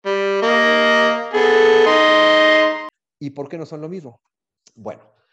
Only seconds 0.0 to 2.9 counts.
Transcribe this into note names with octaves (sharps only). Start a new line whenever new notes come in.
G3
A#3 D#5
B3 G#4 A4
D#4 D#5 C6